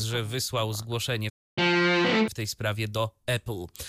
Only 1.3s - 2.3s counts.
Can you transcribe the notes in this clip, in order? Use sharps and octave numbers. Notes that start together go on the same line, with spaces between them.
F3
B3
A3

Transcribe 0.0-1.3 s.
że wysłał zgłoszenie